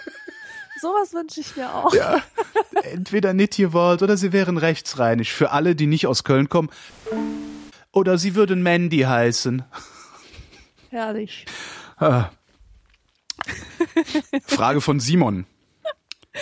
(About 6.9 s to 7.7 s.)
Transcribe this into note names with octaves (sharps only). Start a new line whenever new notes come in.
A4
A3
D4